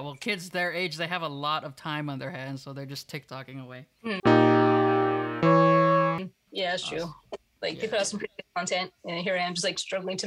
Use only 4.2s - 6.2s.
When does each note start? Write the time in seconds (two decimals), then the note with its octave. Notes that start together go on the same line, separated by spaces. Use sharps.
4.25 A#2 D#4 G4
5.43 E3 C#5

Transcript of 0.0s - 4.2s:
Well, kids their age, they have a lot of time on their hands, so they're just TikToking away.